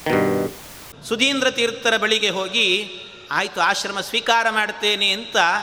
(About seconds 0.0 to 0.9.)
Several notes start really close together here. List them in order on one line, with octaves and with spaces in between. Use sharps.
D#3 B2 G2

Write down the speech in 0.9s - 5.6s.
ಸುಧೀಂದ್ರ ತೀರ್ಥರ ಬಳಿಗೆ ಹೋಗಿ, ಆಯಿತು, ಆಶ್ರಮ ಸ್ವೀಕಾರ ಮಾಡ್ತೇನೆ ಅಂತ